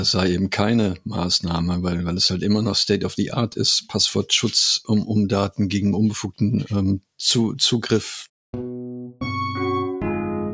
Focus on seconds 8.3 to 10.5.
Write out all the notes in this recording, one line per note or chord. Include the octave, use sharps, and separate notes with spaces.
B2
G2 B2 C4 C#6
C#4 F#4
G1 F2 G#3 D#4 F4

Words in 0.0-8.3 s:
das sei eben keine Maßnahme, weil, weil es halt immer noch State of the Art ist, Passwortschutz, um, um Daten gegen unbefugten ähm, zu, Zugriff